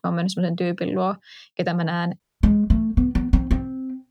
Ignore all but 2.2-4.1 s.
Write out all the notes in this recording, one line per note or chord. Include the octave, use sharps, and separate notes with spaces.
G#3
A3
B3
B3
C4
C4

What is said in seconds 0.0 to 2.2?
Mä oon mennyt semmoisen tyypin luo, ketä mä näen